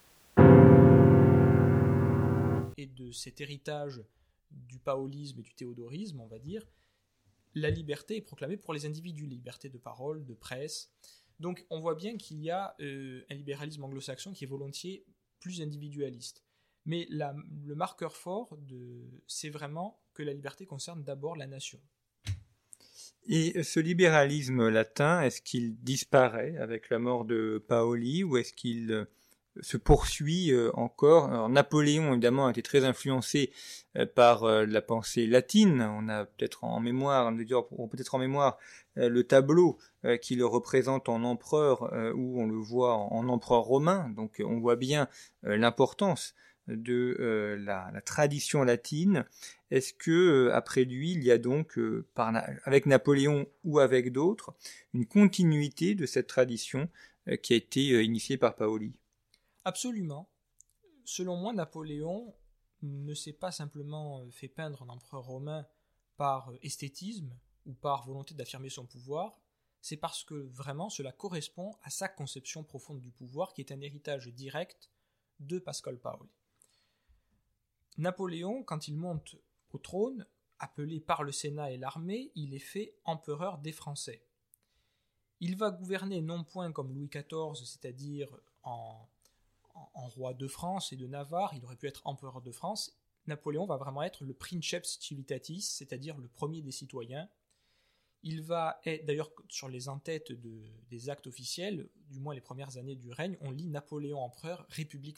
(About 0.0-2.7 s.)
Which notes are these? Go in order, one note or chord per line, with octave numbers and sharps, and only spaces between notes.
E2 G2 A#2 C#3 F3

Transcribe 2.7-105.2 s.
et de cet héritage du paolisme et du théodorisme, on va dire, la liberté est proclamée pour les individus, liberté de parole, de presse. Donc on voit bien qu'il y a euh, un libéralisme anglo-saxon qui est volontiers plus individualiste. Mais le marqueur fort, c'est vraiment que la liberté concerne d'abord la nation. Et ce libéralisme latin, est-ce qu'il disparaît avec la mort de Paoli ou est-ce qu'il se poursuit euh, encore. Napoléon évidemment a été très influencé euh, par euh, la pensée latine. On a peut-être en mémoire, peut-être en mémoire le tableau qui le représente en empereur où on le voit en, empereur romain. Donc on voit bien l'importance de la, tradition latine. Est-ce que après lui, il y a donc, avec Napoléon ou avec d'autres, une continuité de cette tradition qui a été initiée par Paoli? Absolument. Selon moi, Napoléon ne s'est pas simplement fait peindre un empereur romain par esthétisme ou par volonté d'affirmer son pouvoir, c'est parce que vraiment cela correspond à sa conception profonde du pouvoir qui est un héritage direct de Pascal Paoli. Napoléon, quand il monte au trône, appelé par le Sénat et l'armée, il est fait empereur des Français. Il va gouverner non point comme Louis XIV, c'est-à-dire en, en, roi de France et de Navarre, il aurait pu être empereur de France. Napoléon va vraiment être le princeps civitatis, c'est-à-dire le premier des citoyens. Il va être, d'ailleurs, sur les entêtes des actes officiels, du moins les premières années du règne, on lit Napoléon empereur, République